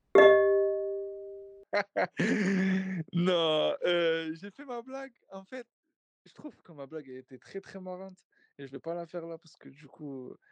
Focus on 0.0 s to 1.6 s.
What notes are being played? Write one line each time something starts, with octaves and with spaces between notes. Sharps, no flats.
G4 D#5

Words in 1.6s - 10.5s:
non, euh, j'ai fait ma blague. En fait, je trouve que ma blague elle était très très marrante et je vais pas la faire là parce que du coup,